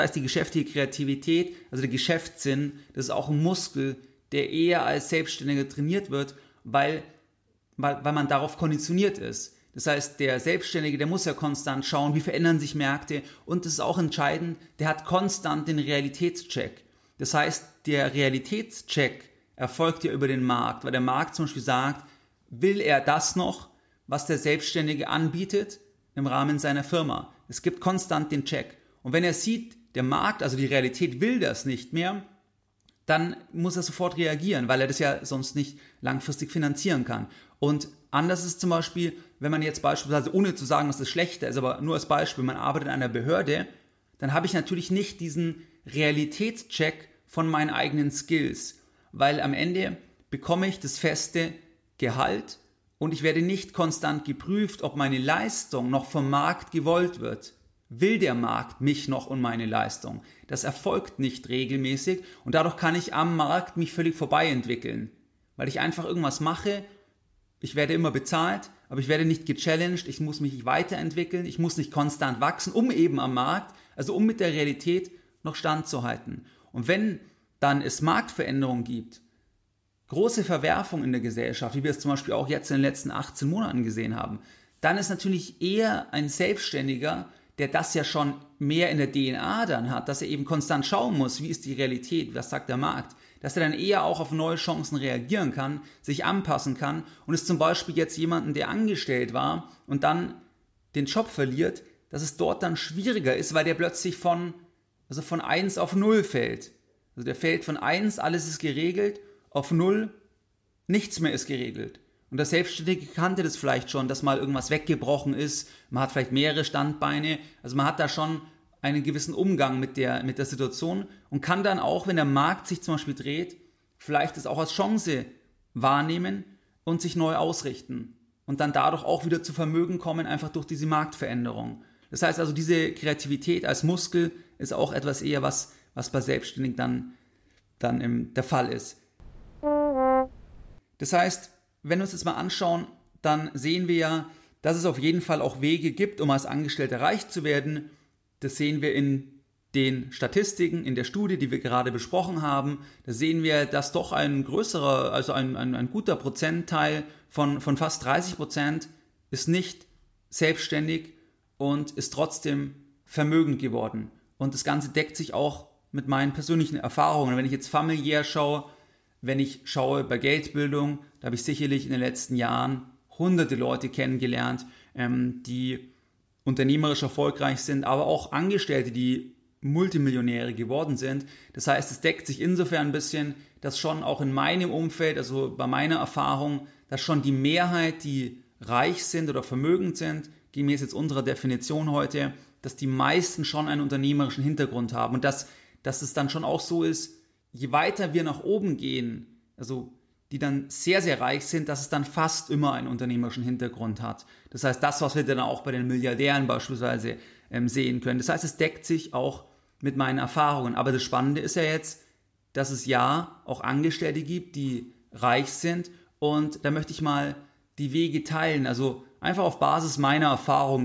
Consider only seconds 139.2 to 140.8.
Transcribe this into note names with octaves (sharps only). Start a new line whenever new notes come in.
D4
C4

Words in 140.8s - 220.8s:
Das heißt, wenn wir uns das mal anschauen, dann sehen wir ja, dass es auf jeden Fall auch Wege gibt, um als Angestellter reich zu werden. Das sehen wir in den Statistiken, in der Studie, die wir gerade besprochen haben. Da sehen wir, dass doch ein größerer, also ein, ein, ein guter Prozentteil von, von fast 30 Prozent ist nicht selbstständig und ist trotzdem vermögend geworden. Und das Ganze deckt sich auch mit meinen persönlichen Erfahrungen. Wenn ich jetzt familiär schaue, wenn ich schaue bei Geldbildung, da habe ich sicherlich in den letzten Jahren hunderte Leute kennengelernt, ähm, die unternehmerisch erfolgreich sind, aber auch Angestellte, die Multimillionäre geworden sind. Das heißt, es deckt sich insofern ein bisschen, dass schon auch in meinem Umfeld, also bei meiner Erfahrung, dass schon die Mehrheit, die reich sind oder vermögend sind, gemäß jetzt unserer Definition heute, dass die meisten schon einen unternehmerischen Hintergrund haben und dass, dass es dann schon auch so ist, je weiter wir nach oben gehen, also die dann sehr, sehr reich sind, dass es dann fast immer einen unternehmerischen Hintergrund hat. Das heißt, das, was wir dann auch bei den Milliardären beispielsweise ähm, sehen können. Das heißt, es deckt sich auch mit meinen Erfahrungen. Aber das Spannende ist ja jetzt, dass es ja auch Angestellte gibt, die reich sind. Und da möchte ich mal die Wege teilen. Also einfach auf Basis meiner Erfahrung.